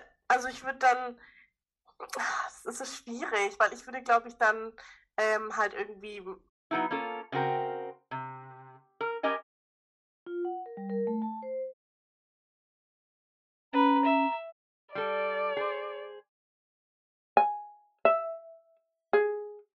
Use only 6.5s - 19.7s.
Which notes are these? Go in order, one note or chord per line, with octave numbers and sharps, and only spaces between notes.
F#3 B3 D#4 E4
A#3 C#4 F4 A4
C#3 C4 F#4 A#4 G5
C3
A#4
C#4 G4 A#4 D#5 G#5
F4
F#5
A#4
G3
A#4
A3
A5
C5
C#4 B4 A#5
E5
G3 A4 D5
G#4 C5
G#5
E5
G#4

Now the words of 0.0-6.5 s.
also ich würde dann, es ist schwierig, weil ich würde, glaube ich, dann ähm, halt irgendwie,